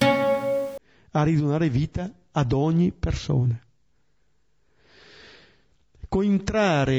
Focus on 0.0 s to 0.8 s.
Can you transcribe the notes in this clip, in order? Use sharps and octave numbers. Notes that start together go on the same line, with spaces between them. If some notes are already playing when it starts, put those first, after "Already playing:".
C#4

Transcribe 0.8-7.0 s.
a ridonare vita ad ogni persona entrare